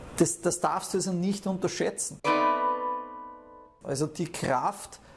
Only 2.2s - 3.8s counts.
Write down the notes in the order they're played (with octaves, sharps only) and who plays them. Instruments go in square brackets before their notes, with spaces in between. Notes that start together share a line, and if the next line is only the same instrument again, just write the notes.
[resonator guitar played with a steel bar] A3 B3 C4 D#4 B4 D5